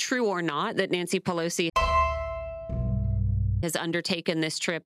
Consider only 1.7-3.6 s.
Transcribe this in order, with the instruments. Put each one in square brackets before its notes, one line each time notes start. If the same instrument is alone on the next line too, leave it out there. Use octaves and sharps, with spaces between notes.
[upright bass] A1 D2 [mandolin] E5 C6
[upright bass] B1 G2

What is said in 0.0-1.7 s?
true or not that Nancy Pelosi